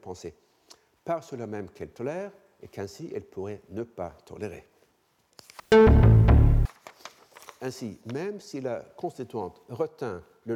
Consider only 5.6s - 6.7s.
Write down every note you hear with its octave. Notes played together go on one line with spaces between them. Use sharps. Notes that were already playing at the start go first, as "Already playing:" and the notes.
A3
D1
A1
D1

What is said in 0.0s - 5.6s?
penser, par cela même qu'elle tolère et qu'ainsi elle pourrait ne pas tolérer.